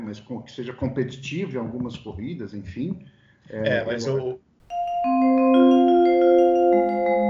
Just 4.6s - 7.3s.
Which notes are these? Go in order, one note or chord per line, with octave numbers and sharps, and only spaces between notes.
F5
F5
C4
C5
C4
F4
F5
F4
C5
F4
F5
F5
G#3
C5
G#3